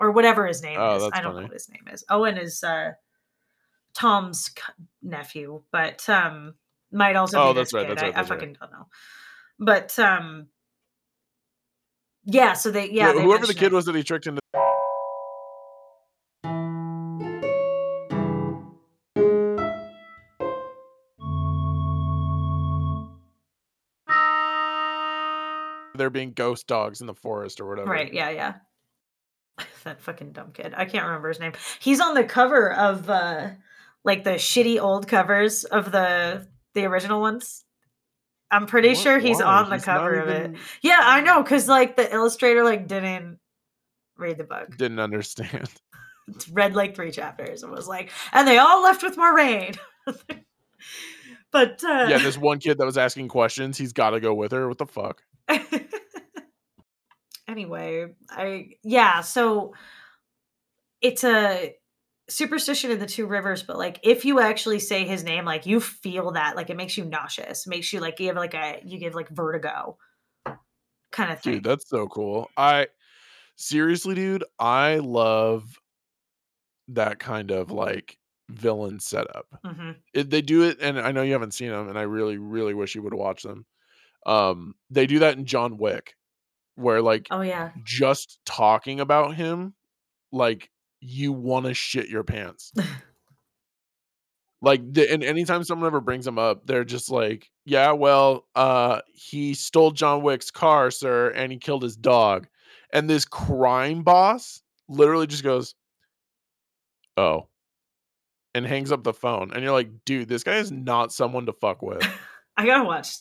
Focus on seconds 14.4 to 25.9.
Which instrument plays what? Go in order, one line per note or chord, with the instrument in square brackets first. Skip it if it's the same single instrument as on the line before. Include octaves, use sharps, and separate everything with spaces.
[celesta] C#5 E5 F5 G5 A#5 B5
[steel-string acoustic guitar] E3
F4 A4
C#5
G2 C#3 E3
[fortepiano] G#3
E5
C5
[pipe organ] F2 D3 A3 C#6
[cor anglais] D#4 [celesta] D#6 E6 A#6